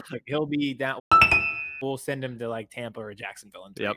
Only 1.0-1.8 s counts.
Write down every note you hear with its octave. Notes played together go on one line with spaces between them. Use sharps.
E6
E7
D#7